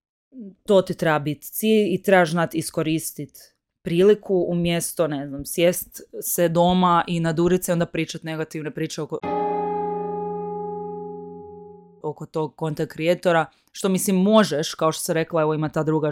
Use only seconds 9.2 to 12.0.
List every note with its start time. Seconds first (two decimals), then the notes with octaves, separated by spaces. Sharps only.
9.23 F2 D4 G4 G#4